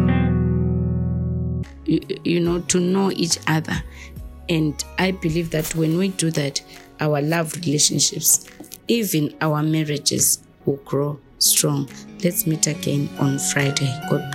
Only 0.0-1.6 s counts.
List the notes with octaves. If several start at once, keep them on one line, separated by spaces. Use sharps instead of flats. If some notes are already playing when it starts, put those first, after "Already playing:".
Already playing: E2 B2 F#3
C4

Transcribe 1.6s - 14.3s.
you know, to know each other. And I believe that when we do that, our love relationships, even our marriages, will grow strong. Let's meet again on Friday. God